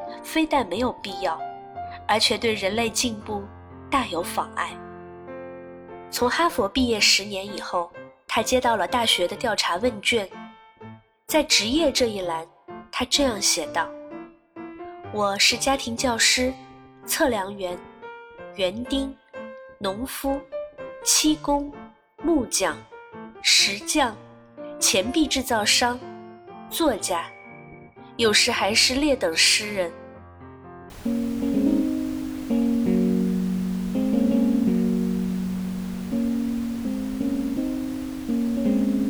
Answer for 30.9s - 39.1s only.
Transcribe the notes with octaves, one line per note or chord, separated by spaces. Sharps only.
A#3 C#4
A#3 C#4
G#3 C4
C4 D#4
A#3 C#4
F#3 A#3
G#3 C4
A#3 C#4
A#3 C#4
F#3 A#3
A#3 C#4
G#3 C4
A#3 C#4
C4 D#4
A#3 C#4
C#4
G#3 C4